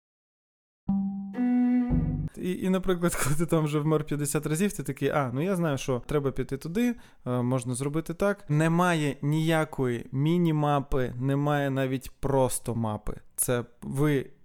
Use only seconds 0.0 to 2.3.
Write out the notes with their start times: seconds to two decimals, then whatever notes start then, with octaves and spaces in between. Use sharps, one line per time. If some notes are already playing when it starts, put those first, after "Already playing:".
0.89 G3
1.34 B3
1.90 G1 D2 E3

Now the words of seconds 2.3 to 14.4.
І, і, наприклад, коли ти там вже вмер 50 разів, ти такий, а, ну я знаю, що треба піти туди, е, можна зробити так. Немає ніякої міні-мапи, немає навіть просто мапи. Це ви